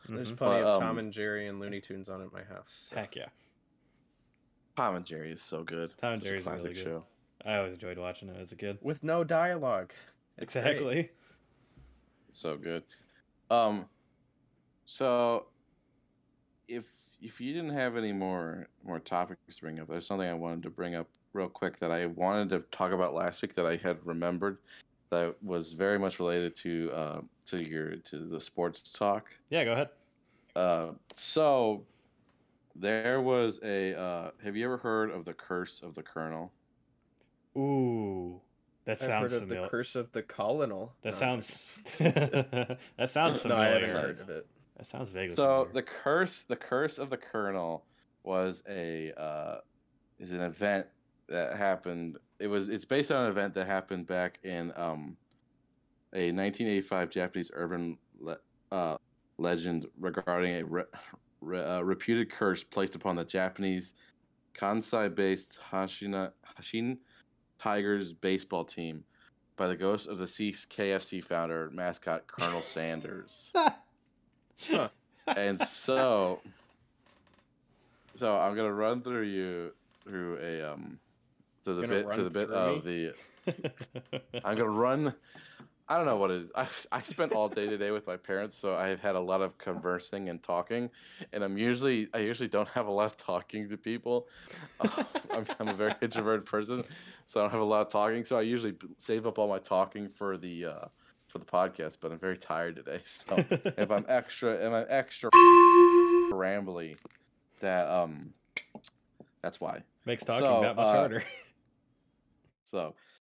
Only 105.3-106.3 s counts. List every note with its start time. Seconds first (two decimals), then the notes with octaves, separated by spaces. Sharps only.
105.33 F4 C6 C#6 E7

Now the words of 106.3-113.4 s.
rambly, that um, that's why. Makes talking So, that much uh, harder. So,